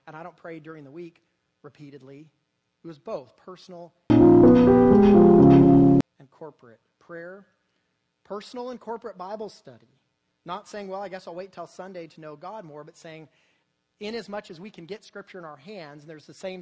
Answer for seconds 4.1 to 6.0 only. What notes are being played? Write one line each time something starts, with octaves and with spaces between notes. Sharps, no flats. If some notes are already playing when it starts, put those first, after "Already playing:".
Already playing: A#2 C#4 D#4
F3
B3
G4
G#3
F3
C#3
C#3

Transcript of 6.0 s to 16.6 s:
and corporate prayer, personal and corporate Bible study. Not saying, well, I guess I'll wait till Sunday to know God more, but saying, in as much as we can get Scripture in our hands, and there's the same